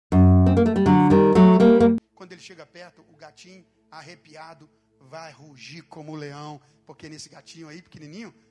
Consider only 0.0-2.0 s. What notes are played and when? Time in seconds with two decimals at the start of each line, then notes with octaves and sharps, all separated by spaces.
0.12 F#2
0.46 C4
0.57 A#3
0.66 A3
0.76 G3
0.86 D3 F#3
1.10 D#3 G3
1.35 F#3 A3
1.60 G3 A#3
1.80 A#3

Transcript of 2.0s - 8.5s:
Quando ele chega perto, o gatinho, arrepiado, vai rugir como leão, porque nesse gatinho aí, pequenininho,